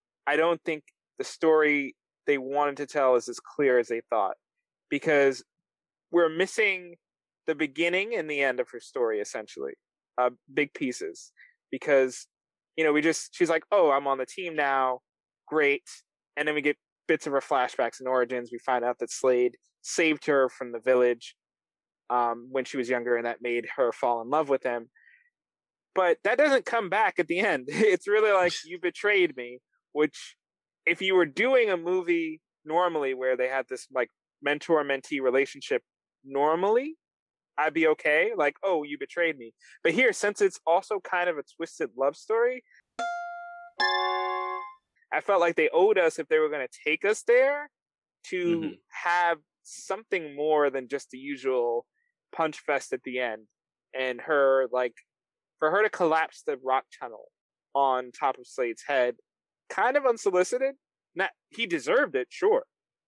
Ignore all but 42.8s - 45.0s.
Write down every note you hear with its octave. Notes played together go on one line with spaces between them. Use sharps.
F5
F#4 C#5 G#5 C6 A6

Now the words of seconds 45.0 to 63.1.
I felt like they owed us, if they were going to take us there, to mm-hmm. have something more than just the usual punch fest at the end. And her, like, for her to collapse the rock tunnel on top of Slade's head, kind of unsolicited. Not, he deserved it, sure.